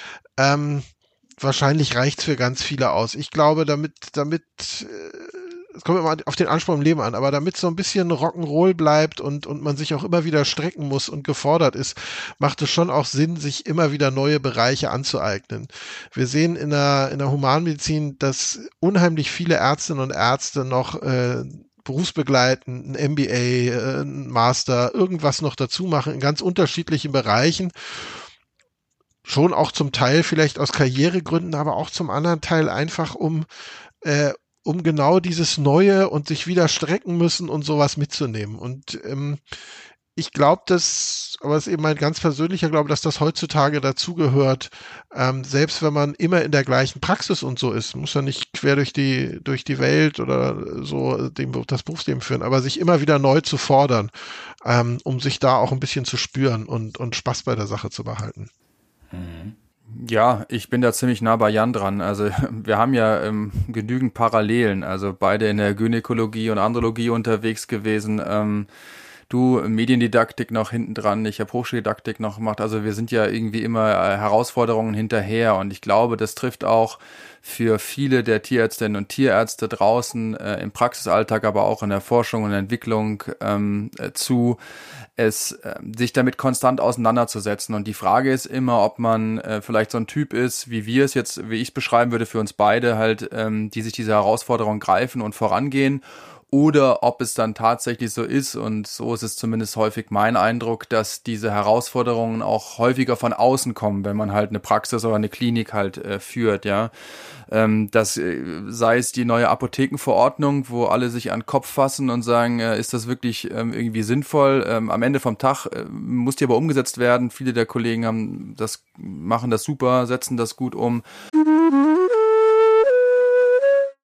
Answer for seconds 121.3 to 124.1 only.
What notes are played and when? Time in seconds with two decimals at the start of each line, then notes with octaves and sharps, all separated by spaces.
121.34 D#4
121.45 D#4
121.58 E4
121.71 C#4
121.84 D#4
121.96 F#4
122.09 B4
122.14 A4
122.85 C#5
122.90 B4
123.61 C#5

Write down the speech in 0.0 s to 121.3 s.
ähm, wahrscheinlich reicht's für ganz viele aus. Ich glaube, damit, damit, äh, es kommt immer auf den Anspruch im Leben an, aber damit so ein bisschen Rock'n'Roll bleibt und, und man sich auch immer wieder strecken muss und gefordert ist, macht es schon auch Sinn, sich immer wieder neue Bereiche anzueignen. Wir sehen in der, in der Humanmedizin, dass unheimlich viele Ärztinnen und Ärzte noch äh, berufsbegleitend, ein MBA, äh, ein Master, irgendwas noch dazu machen in ganz unterschiedlichen Bereichen schon auch zum Teil vielleicht aus Karrieregründen, aber auch zum anderen Teil einfach um, äh, um genau dieses Neue und sich wieder strecken müssen und sowas mitzunehmen. Und ähm, ich glaube, dass, aber es ist eben mein ganz persönlicher Glaube, dass das heutzutage dazugehört, ähm, selbst wenn man immer in der gleichen Praxis und so ist, muss ja nicht quer durch die, durch die Welt oder so dem, das Berufsleben führen, aber sich immer wieder neu zu fordern, ähm, um sich da auch ein bisschen zu spüren und, und Spaß bei der Sache zu behalten. Ja, ich bin da ziemlich nah bei Jan dran. Also wir haben ja ähm, genügend Parallelen, also beide in der Gynäkologie und Andrologie unterwegs gewesen. Ähm, du Mediendidaktik noch hinten dran, ich habe Hochschuldidaktik noch gemacht. Also wir sind ja irgendwie immer äh, Herausforderungen hinterher und ich glaube, das trifft auch für viele der Tierärztinnen und Tierärzte draußen äh, im Praxisalltag, aber auch in der Forschung und Entwicklung ähm, äh, zu, es äh, sich damit konstant auseinanderzusetzen. Und die Frage ist immer, ob man äh, vielleicht so ein Typ ist, wie wir es jetzt, wie ich es beschreiben würde für uns beide, halt, ähm, die sich diese Herausforderung greifen und vorangehen oder ob es dann tatsächlich so ist, und so ist es zumindest häufig mein Eindruck, dass diese Herausforderungen auch häufiger von außen kommen, wenn man halt eine Praxis oder eine Klinik halt äh, führt, ja. Ähm, das äh, sei es die neue Apothekenverordnung, wo alle sich an den Kopf fassen und sagen, äh, ist das wirklich ähm, irgendwie sinnvoll? Ähm, am Ende vom Tag äh, muss die aber umgesetzt werden. Viele der Kollegen haben das, machen das super, setzen das gut um.